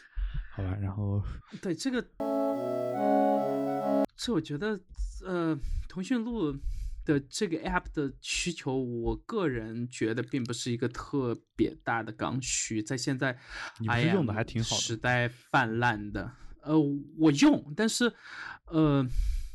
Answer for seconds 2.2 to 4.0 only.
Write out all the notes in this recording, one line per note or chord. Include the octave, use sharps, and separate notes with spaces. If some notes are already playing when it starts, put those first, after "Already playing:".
Already playing: A3 C#4 E5
B2 E5
G#3 C#4 F#5
C#3 E5
F#5
G#3 C#4 E5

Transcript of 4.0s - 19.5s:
这我觉得，呃，腾讯录 的这个 app 的需求，我个人觉得并不是一个特别大的刚需，在现在 你不是用的还挺好的时代泛滥的，呃，我用，但是，呃。